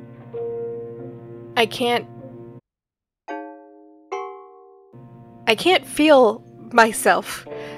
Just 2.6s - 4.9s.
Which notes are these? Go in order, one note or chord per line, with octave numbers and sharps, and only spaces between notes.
D#4 G#4 C#5 F5 A5
G4 A#4 F#5 G#5 C6 C#6